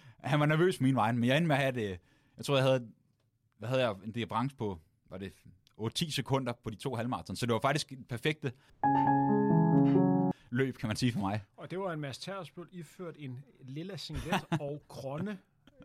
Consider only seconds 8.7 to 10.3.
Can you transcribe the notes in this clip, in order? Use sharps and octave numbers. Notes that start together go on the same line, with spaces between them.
C#3 G#5
A5
C#3 G#5
G#3
E3
C#3
F#3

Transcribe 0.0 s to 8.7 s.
Han var nervøs min vej, men jeg endte med at have det... Jeg tror, jeg havde... Hvad havde jeg? En difference på... Var det 8-10 sekunder på de to halvmarathon. Så det var faktisk et perfekte